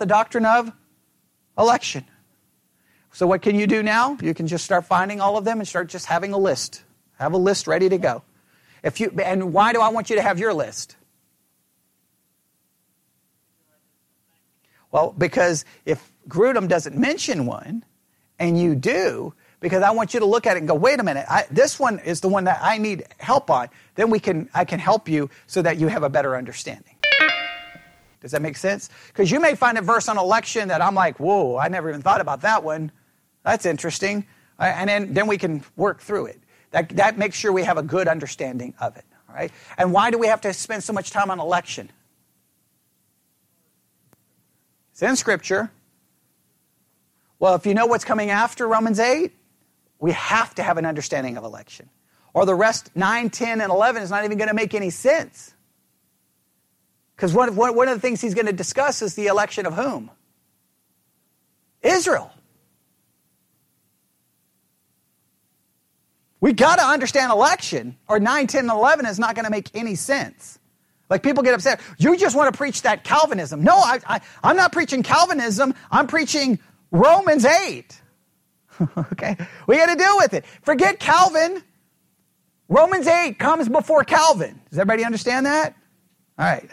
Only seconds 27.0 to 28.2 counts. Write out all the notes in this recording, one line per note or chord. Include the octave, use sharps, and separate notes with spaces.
D5
C#5
D#4
F5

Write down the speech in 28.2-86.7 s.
Does that make sense? Because you may find a verse on election that I'm like, whoa, I never even thought about that one. That's interesting. Uh, and then, then we can work through it. That, that makes sure we have a good understanding of it. All right? And why do we have to spend so much time on election? It's in Scripture. Well, if you know what's coming after Romans 8, we have to have an understanding of election. Or the rest, 9, 10, and 11, is not even going to make any sense. Because one, one of the things he's going to discuss is the election of whom? Israel. We got to understand election, or 9, 10, and 11 is not going to make any sense. Like people get upset. You just want to preach that Calvinism. No, I, I, I'm not preaching Calvinism. I'm preaching Romans 8. okay? We got to deal with it. Forget Calvin. Romans 8 comes before Calvin. Does everybody understand that? All right.